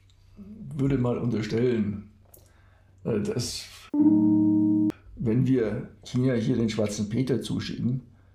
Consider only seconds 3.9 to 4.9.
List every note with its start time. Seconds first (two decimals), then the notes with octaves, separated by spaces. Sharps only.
3.94 D4
3.99 A2 F#3 A3 D#4